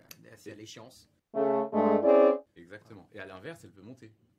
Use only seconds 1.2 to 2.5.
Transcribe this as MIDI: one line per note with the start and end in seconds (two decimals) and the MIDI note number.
1.35 1.60 49
1.35 1.60 57
1.73 1.96 43
1.73 1.96 56
1.73 1.96 57
2.03 2.30 60
2.03 2.30 61
2.03 2.30 64
2.03 2.30 68
2.03 2.30 74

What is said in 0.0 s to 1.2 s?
c'est à l'échéance.